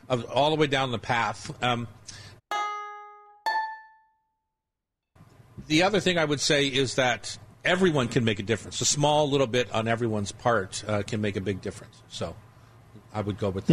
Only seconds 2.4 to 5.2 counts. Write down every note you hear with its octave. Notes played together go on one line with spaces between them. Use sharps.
G#4
A5